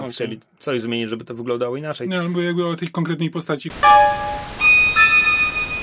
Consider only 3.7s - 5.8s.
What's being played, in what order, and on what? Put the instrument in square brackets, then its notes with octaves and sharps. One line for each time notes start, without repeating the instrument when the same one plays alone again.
[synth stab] D5 G#5
[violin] D#6
[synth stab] E6 A6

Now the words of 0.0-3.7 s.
Okej. chcieli coś zmienić, żeby to wyglądało inaczej. Nie, bo jakby o tej konkretnej postaci,